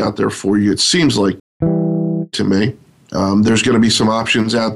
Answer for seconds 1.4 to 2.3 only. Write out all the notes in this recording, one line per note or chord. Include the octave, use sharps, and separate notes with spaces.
E3 G3